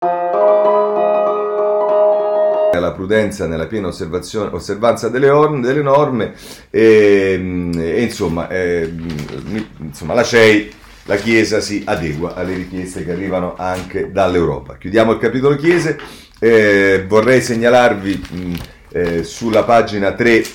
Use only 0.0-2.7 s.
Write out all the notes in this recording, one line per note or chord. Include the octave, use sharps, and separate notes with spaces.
F3 D#6
G#3 D6
B5
D6
G#3 B5
F3 D#6
D#6
G#3 D6
G#3 D6
B5
G#3 A#5
G#5
G#3
A#5
G#3 A#5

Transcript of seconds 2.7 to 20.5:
alla prudenza nella piena osservanza delle, orme, delle norme e, mm, e insomma, eh, insomma la CEI la Chiesa si adegua alle richieste che arrivano anche dall'Europa. Chiudiamo il capitolo Chiese, eh, vorrei segnalarvi mh, eh, sulla pagina 3